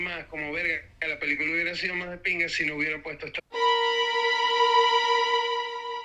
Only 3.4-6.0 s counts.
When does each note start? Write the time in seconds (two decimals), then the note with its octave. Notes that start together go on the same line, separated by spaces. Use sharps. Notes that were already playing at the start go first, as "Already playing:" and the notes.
3.53 A#4 B5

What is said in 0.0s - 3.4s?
más, como verga, la película hubiera sido más de pinga si no hubiera puesto esta